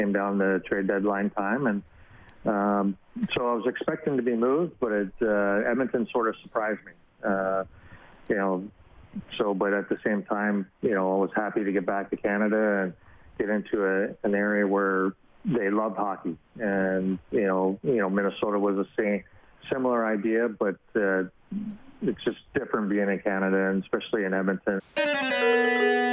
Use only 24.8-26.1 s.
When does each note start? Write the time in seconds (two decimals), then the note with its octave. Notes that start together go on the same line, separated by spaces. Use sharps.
24.97 D#4 D5
25.06 D4
25.14 C#4
25.22 C4
25.31 B3 C#5
25.41 A#4
25.53 A4
25.64 A4
25.76 A4
25.80 G#4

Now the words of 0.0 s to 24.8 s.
came down to trade deadline time, and um, so I was expecting to be moved, but it, uh, Edmonton sort of surprised me. Uh, you know, so but at the same time, you know, I was happy to get back to Canada and get into a, an area where they love hockey, and you know, you know, Minnesota was a same similar idea, but uh, it's just different being in Canada, and especially in Edmonton.